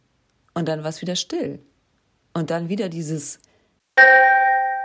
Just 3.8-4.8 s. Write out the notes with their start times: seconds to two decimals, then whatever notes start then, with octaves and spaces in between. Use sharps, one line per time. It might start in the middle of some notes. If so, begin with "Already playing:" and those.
3.97 C5 G5 G6 A#6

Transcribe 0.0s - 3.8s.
Und dann war es wieder still. Und dann wieder dieses